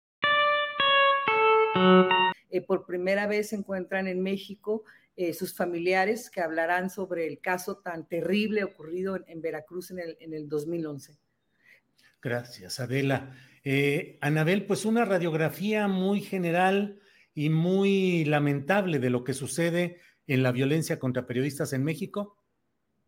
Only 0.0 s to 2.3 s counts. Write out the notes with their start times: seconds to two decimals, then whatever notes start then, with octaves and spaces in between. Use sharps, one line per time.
0.24 D5
0.80 C#5
1.28 A4
1.76 F#3
2.11 A#5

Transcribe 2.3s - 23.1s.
Eh, por primera vez se encuentran en México eh, sus familiares que hablarán sobre el caso tan terrible ocurrido en, Veracruz en el, en el 2011. Gracias, Adela. Eh, Anabel, pues una radiografía muy general y muy lamentable de lo que sucede en la violencia contra periodistas en México.